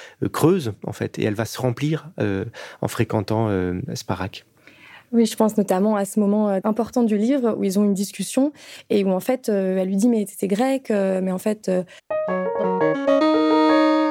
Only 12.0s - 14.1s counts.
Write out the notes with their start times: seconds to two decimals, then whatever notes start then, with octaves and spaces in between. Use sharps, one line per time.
12.10 D#5
12.28 F#3 C#5
12.46 A#4
12.55 C#5
12.59 G#3
12.63 F#3 A#4
12.81 D#3 C#5
12.94 C#4
13.07 C#4 D#5
13.21 D#4
13.34 A#4
13.51 A#4
13.69 C#5